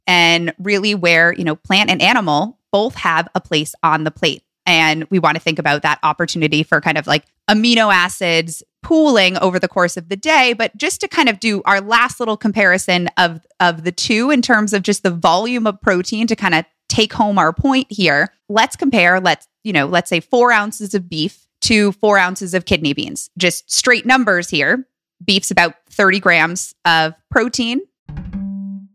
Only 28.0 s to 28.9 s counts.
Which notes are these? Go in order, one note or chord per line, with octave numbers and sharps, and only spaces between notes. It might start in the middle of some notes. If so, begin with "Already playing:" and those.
D3
F#3
F3
G3